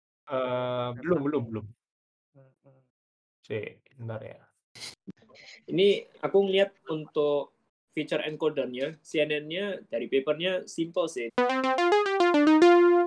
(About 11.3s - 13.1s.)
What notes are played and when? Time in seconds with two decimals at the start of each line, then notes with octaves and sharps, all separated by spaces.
11.38 B3
11.49 C4
11.64 C4
11.78 F4
11.92 G#4
12.06 G4
12.20 F4
12.34 D4
12.47 D#4
12.62 F4